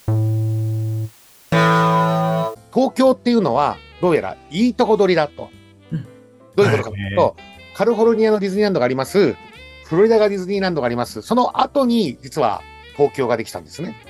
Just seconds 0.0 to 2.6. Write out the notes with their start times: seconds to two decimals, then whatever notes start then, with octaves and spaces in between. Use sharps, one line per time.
0.08 A2
1.52 A2 E3